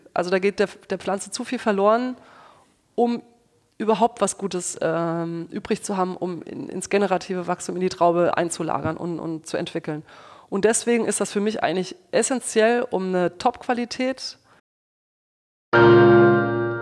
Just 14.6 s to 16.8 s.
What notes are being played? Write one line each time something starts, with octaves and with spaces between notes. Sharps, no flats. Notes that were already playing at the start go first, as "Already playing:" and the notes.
C#2 A#2 F4 F6 G6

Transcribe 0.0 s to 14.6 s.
Also da geht der, der Pflanze zu viel verloren, um überhaupt was Gutes ähm, übrig zu haben, um in, ins generative Wachstum in die Traube einzulagern und, und zu entwickeln. Und deswegen ist das für mich eigentlich essentiell, um eine Top-Qualität